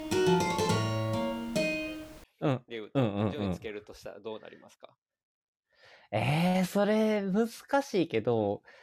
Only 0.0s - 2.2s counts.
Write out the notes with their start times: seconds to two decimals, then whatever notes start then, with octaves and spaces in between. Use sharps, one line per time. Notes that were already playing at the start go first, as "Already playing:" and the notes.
Already playing: D#4
0.11 F#4 A#4
0.26 F3
0.40 C5
0.50 C#5
0.58 A4 C5
0.69 A2 A#4 C#5
1.13 A#3
1.56 D#4 C5 D#5